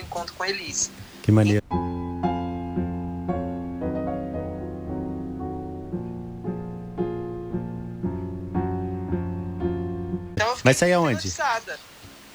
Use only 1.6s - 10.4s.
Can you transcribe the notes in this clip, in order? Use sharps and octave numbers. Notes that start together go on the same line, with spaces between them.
F2 F3 G#5 B5
F2 F3 F5 G#5
F2 F3
F2 F3 C#5 F5
F2 D#3 F#3 B4 D#5
D#5
C#5 F5
F2 D#3 F#3 B4 D#5
F4
F2 D#3 F#3
F2 D#3 F#3 F#4
A#2 F3
A#2 F3 F4 G#4
A#2 F3 F4 G#4
A#2 F3
F#2 F3
F#2 F3 F#4
F#2 F3
F#2 F3 F4
F3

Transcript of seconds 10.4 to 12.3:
Então, vai sair aonde?